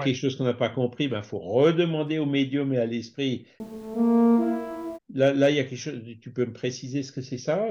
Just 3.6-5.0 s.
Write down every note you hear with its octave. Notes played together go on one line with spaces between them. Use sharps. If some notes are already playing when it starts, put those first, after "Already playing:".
Already playing: A3
A#3
E4